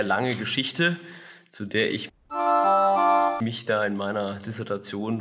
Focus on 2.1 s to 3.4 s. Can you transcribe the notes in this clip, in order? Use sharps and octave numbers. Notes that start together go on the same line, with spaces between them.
D4 F4 D6 E6
E6
G3 E6
D4 F4 D6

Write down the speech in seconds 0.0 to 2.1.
lange Geschichte, zu der ich